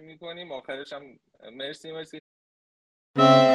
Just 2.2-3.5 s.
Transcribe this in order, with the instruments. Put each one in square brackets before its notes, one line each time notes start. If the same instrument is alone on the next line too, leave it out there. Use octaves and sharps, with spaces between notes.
[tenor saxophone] C#3 [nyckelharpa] C4 E5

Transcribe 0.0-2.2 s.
می‌کنیم آخرش هم مرسی مرسی